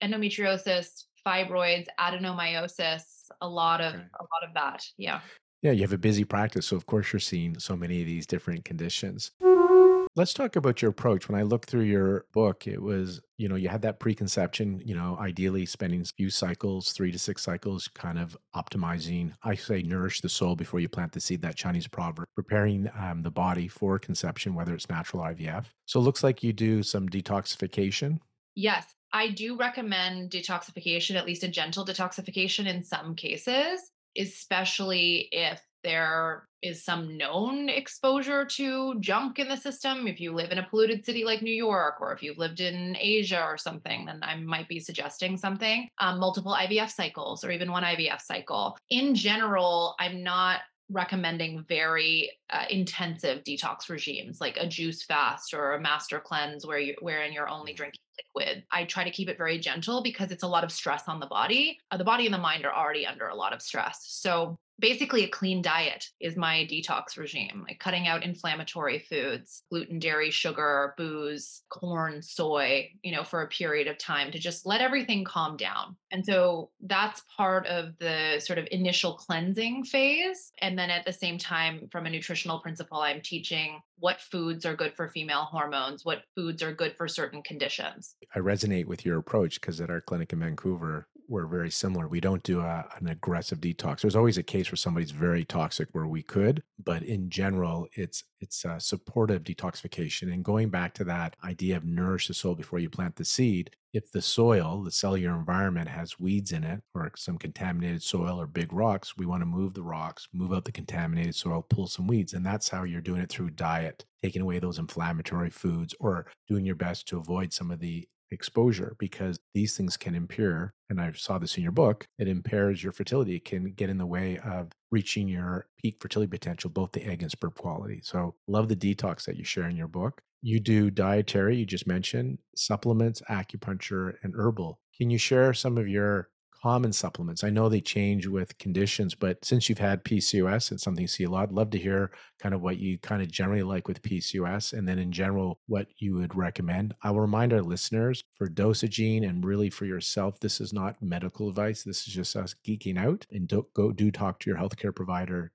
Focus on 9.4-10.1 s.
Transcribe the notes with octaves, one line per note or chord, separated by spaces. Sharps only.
F#4
F4
F#4